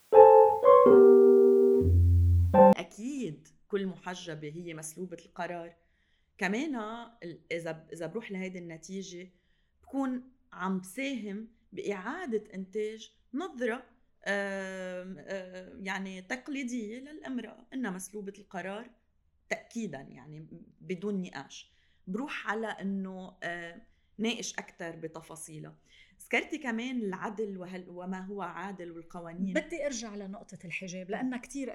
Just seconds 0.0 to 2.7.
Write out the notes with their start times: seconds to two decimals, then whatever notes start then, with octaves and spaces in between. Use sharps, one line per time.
0.13 A4 C5 G#5 A5
0.63 B4 C#5 C6 C#6
0.86 B3 G4 A#4
1.81 F2
2.54 G3 C5 G5 A5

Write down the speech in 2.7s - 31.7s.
أكيد كل محجبة هي مسلوبة القرار؟ كمان إذا إذا بروح لهيدي النتيجة بكون عم بساهم بإعادة إنتاج نظرة يعني تقليدية للأمرأة إنها مسلوبة القرار تاكيدا يعني بدون نقاش. بروح على إنه ناقش أكثر بتفاصيلها. ذكرتي كمان العدل وهل وما هو عادل والقوانين. بدي أرجع لنقطة الحجاب لأنها كتير